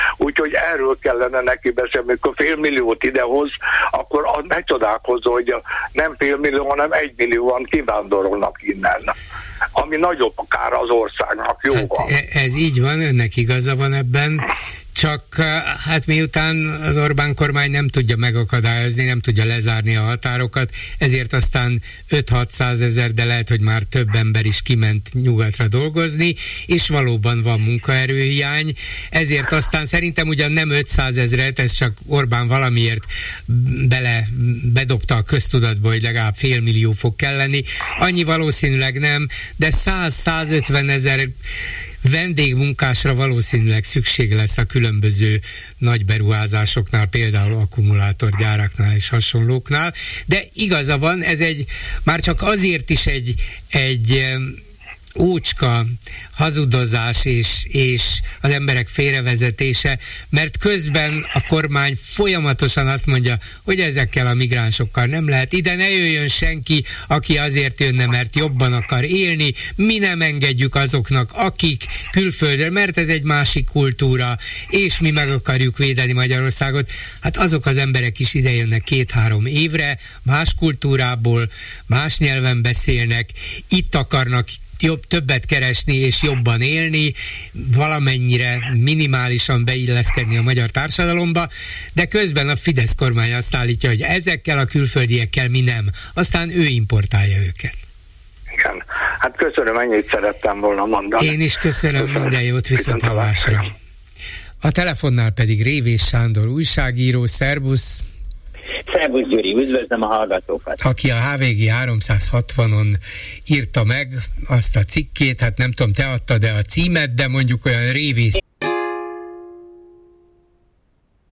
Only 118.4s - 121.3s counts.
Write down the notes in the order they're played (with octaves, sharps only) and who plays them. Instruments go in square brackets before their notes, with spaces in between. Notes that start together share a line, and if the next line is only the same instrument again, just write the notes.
[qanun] F4 G#4 D5